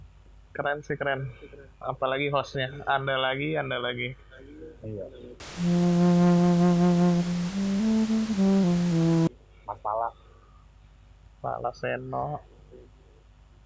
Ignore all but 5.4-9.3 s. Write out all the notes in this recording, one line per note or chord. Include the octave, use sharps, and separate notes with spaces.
F3
F3
G3
A3
A3
A3
G3
F3
E3